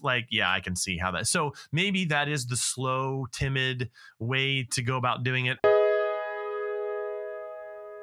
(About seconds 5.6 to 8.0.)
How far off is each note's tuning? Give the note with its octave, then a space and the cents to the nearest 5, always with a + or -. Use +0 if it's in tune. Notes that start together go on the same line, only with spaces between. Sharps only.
G#4 +0 B4 +0 D#5 +20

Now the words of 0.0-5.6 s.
Like, yeah, I can see how that. So maybe that is the slow, timid way to go about doing it.